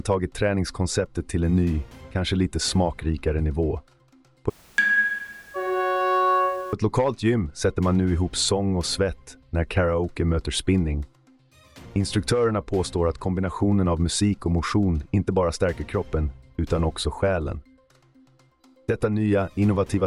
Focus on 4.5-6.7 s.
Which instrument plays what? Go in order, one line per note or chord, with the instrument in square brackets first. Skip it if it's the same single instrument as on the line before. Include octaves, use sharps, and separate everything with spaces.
[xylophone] G#6
[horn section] F#4 C#5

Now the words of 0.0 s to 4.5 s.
tagit träningskonceptet till en ny, kanske lite smakrikare nivå. På